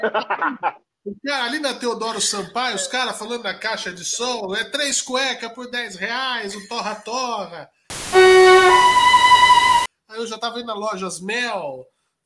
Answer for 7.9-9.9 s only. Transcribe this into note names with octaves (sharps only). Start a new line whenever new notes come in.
F#4
B5